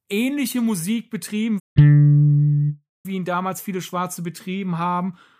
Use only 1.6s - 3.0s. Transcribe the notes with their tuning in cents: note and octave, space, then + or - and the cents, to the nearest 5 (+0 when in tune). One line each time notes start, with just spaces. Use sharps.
D3 -5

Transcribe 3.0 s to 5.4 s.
wie ihn damals viele Schwarze betrieben haben,